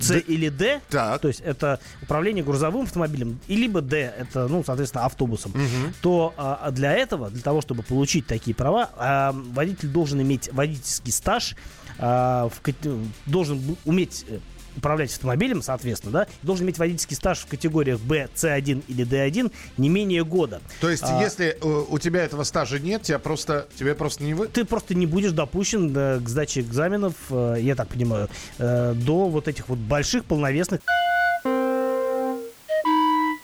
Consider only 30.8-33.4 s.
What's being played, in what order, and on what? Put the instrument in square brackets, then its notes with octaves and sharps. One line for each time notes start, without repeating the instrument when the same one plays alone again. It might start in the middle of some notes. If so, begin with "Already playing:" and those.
[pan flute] F5 [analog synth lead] F#6
[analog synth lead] C4 [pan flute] A#4
[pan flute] D#5
[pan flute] D#4 [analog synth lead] B5